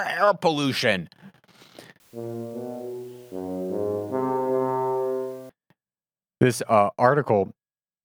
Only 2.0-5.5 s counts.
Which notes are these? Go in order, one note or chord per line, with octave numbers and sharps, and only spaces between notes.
A#2
B2
F#2
G#2
C3
C3